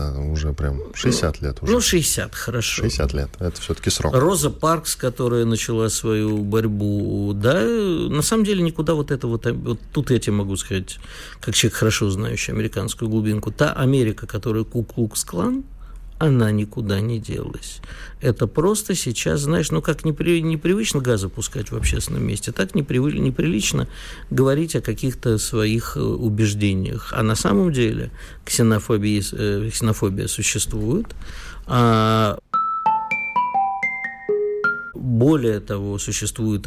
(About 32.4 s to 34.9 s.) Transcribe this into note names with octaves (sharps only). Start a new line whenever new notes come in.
E6
A5
D7
B5
G5
C7
A#6
G#4
F6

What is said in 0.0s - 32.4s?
а, уже прям, 60 ну, лет уже. Ну, 60, хорошо. 60 лет, это все-таки срок. Роза Паркс, которая начала свою борьбу, да, на самом деле никуда вот это вот, вот тут я тебе могу сказать, как человек, хорошо знающий американскую глубинку, та Америка, которая Ку-Клукс-клан, она никуда не делась. Это просто сейчас, знаешь, ну как непри, непривычно газ запускать в общественном месте, так непри, неприлично говорить о каких-то своих э, убеждениях. А на самом деле ксенофобия, э, ксенофобия существует, а